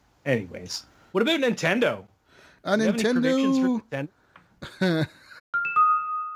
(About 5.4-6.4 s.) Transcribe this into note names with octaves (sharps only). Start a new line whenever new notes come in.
F6
E7
D#6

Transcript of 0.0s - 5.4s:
anyways, what about Nintendo? A Do you have any Nintendo, Nintendo?